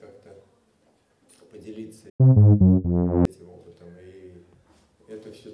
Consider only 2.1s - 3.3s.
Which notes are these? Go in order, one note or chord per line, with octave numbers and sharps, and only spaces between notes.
C3
G#2
F#2
F2